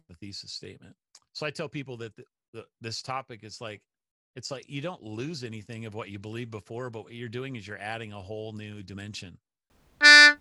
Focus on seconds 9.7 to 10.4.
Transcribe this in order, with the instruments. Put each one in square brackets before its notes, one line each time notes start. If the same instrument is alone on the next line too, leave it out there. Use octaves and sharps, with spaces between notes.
[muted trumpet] D4